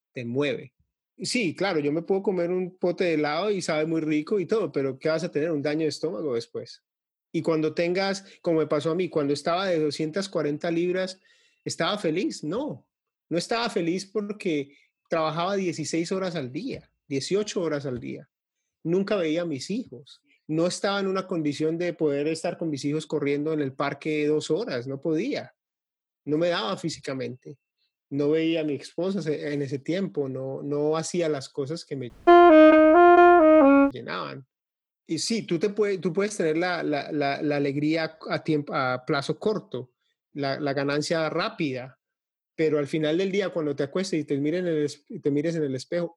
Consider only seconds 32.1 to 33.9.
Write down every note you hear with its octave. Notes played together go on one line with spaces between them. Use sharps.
F4
D#4
D#4
F4
F4
D#4
C#4